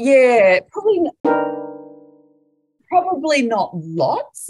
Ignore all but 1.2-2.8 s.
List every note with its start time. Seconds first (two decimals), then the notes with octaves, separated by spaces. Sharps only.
1.25 D4 D#4 A#4 B4 G5